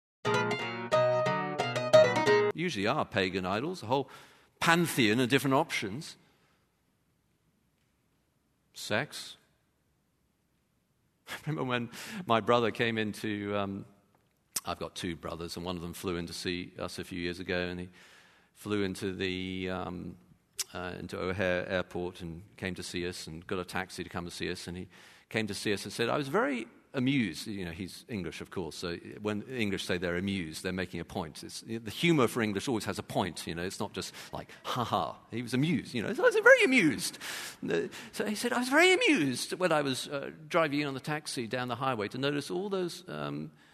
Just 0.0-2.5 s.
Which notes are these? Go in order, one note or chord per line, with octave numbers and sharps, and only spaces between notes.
A#2 F3 G#3 A#4
B4
F5
A#2 F#3
B2 F#3 D#5
D3 F#3
B2 F#3 F5
D#5
A#2 F#3 D#5
B4
D#4
A#2 G#3 D#4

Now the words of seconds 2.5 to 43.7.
Usually are pagan idols, a whole pantheon of different options. Sex. I remember when my brother came into. Um, I've got two brothers, and one of them flew in to see us a few years ago, and he flew into the um, uh, into O'Hare Airport and came to see us, and got a taxi to come to see us, and he came to see us and said, "I was very amused. You know, he's English, of course. So when English say they're amused, they're making a point. It's, the humor for English always has a point. You know, it's not just like ha ha. He was amused. You know, I was very amused. So he said I was very amused when I was uh, driving in on the taxi down the highway to notice all those um,